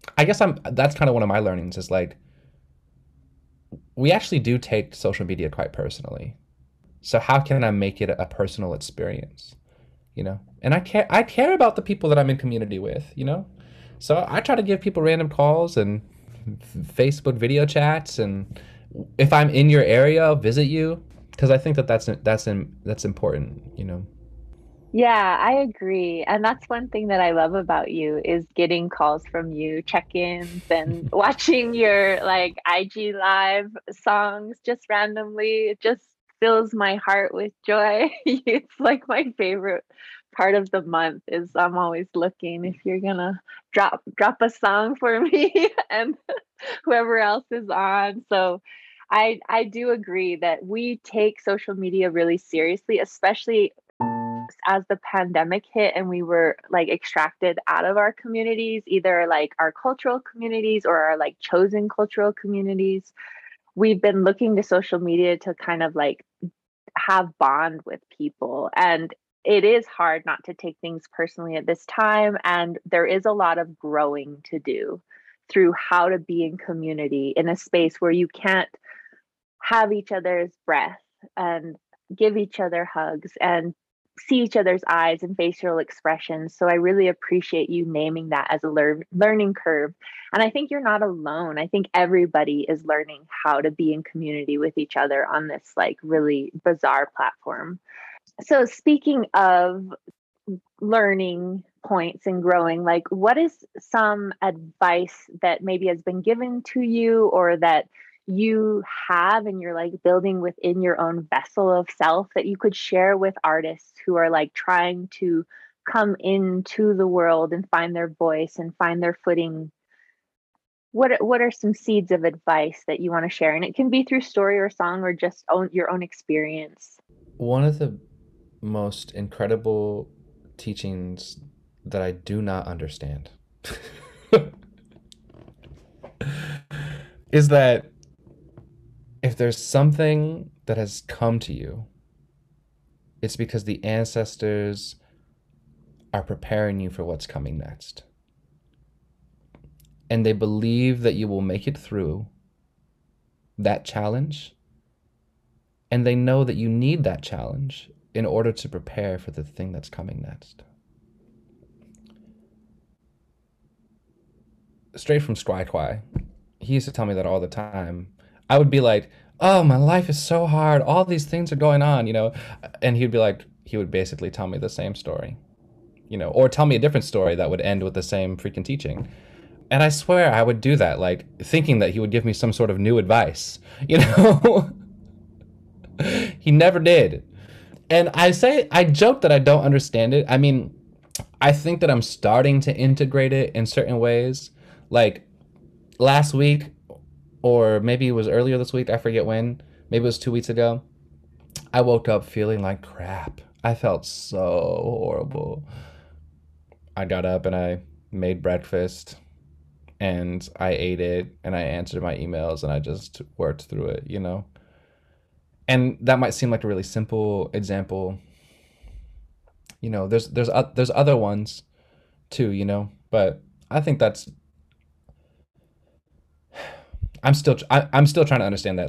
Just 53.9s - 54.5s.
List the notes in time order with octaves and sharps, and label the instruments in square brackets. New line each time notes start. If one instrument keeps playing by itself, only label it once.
[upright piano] A#2 A5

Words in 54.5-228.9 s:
as the pandemic hit and we were like extracted out of our communities, either like our cultural communities or our like chosen cultural communities. We've been looking to social media to kind of like have bond with people and it is hard not to take things personally at this time and there is a lot of growing to do through how to be in community in a space where you can't have each other's breath and give each other hugs and see each other's eyes and facial expressions. So I really appreciate you naming that as a lear- learning curve. And I think you're not alone. I think everybody is learning how to be in community with each other on this like really bizarre platform. So speaking of learning points and growing, like what is some advice that maybe has been given to you or that you have and you're like building within your own vessel of self that you could share with artists who are like trying to come into the world and find their voice and find their footing. What what are some seeds of advice that you want to share? And it can be through story or song or just own your own experience. One of the most incredible teachings that i do not understand is that if there's something that has come to you, it's because the ancestors are preparing you for what's coming next. And they believe that you will make it through that challenge. And they know that you need that challenge in order to prepare for the thing that's coming next. Straight from Squai Quai, he used to tell me that all the time I would be like, "Oh, my life is so hard. All these things are going on," you know, and he'd be like, he would basically tell me the same story, you know, or tell me a different story that would end with the same freaking teaching. And I swear I would do that, like thinking that he would give me some sort of new advice, you know. he never did. And I say, I joke that I don't understand it. I mean, I think that I'm starting to integrate it in certain ways. Like last week, or maybe it was earlier this week. I forget when. Maybe it was two weeks ago. I woke up feeling like crap. I felt so horrible. I got up and I made breakfast and I ate it and I answered my emails and I just worked through it, you know? And that might seem like a really simple example. You know, there's there's uh, there's other ones too, you know, but I think that's I'm still I, I'm still trying to understand that.